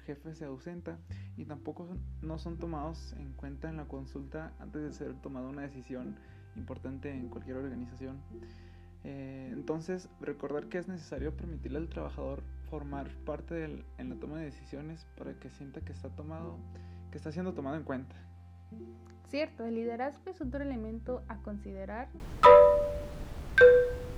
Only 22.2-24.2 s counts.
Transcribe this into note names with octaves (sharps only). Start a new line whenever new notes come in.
B4 D5 B5 D#6 E6
B4 G6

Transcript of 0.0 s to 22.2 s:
jefe se ausenta y tampoco no son tomados en cuenta en la consulta antes de ser tomada una decisión importante en cualquier organización. Eh, entonces, recordar que es necesario permitirle al trabajador formar parte en la toma de decisiones para que sienta que está tomado, que está siendo tomado en cuenta. Cierto, el liderazgo es otro elemento a considerar